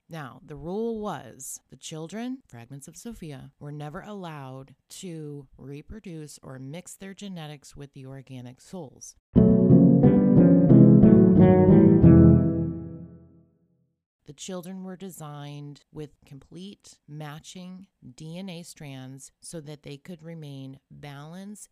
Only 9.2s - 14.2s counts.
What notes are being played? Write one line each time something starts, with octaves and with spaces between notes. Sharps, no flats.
B2 F#3 A3
C#3 F3 A#3
D3 G3 B3
D3 F3 A#3 C#4
C3 E3 G#3
A2 F#3 A3
G2 D#3 F#3
A2 E3 G3
F2 C3 E3 G#3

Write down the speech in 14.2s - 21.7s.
The children were designed with complete matching DNA strands so that they could remain balanced